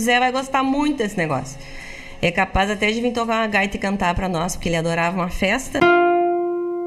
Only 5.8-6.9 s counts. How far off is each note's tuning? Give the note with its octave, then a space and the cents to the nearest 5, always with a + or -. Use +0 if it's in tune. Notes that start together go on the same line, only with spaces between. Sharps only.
F4 +0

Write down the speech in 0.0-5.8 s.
Zé vai gostar muito desse negócio. É capaz até de vir tocar uma gaita e cantar para nós, porque ele adorava uma festa,